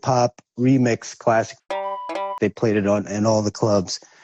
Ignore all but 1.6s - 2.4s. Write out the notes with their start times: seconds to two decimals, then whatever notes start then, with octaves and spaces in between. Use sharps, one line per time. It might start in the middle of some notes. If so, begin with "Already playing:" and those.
1.70 G3 A#5
1.82 B5
2.09 E3
2.14 G3 B5